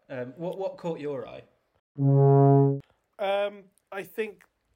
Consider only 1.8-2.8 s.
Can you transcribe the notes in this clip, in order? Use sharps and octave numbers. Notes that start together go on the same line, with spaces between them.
C#3